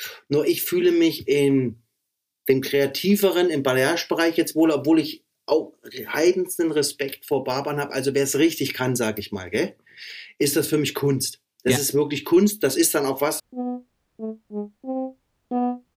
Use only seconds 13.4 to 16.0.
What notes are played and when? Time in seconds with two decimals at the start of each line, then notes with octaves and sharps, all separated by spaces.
13.54 B3
14.20 A3
14.52 G#3
14.85 C4
15.51 B3